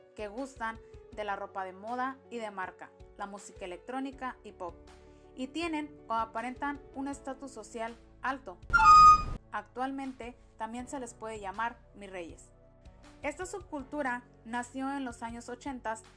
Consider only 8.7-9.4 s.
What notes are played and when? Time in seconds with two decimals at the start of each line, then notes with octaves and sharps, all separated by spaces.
8.74 F6
8.79 A5
8.84 D#6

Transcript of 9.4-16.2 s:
Actualmente también se les puede llamar mi reyes. Esta subcultura nació en los años 80